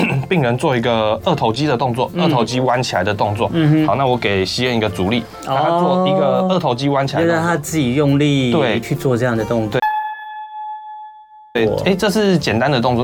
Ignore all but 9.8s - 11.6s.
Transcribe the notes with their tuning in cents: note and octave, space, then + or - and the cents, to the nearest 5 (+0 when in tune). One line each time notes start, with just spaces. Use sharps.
A5 -45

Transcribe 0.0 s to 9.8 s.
病人做一个二头肌的动作，二头肌弯起来的动作。嗯，好，那我给西恩一个阻力，让他做一个二头肌弯起来，让他自己用力对去做这样的动作。